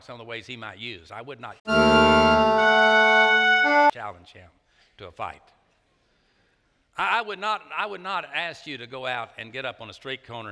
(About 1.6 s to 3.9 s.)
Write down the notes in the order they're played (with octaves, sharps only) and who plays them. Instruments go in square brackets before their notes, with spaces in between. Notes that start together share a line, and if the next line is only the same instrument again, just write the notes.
[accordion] D#2 F6 [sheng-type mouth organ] A3
[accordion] F#5
[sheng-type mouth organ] D4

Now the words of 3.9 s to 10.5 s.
challenge Him to a fight. I, I, would not, I would not ask you to go out and get up on a street corner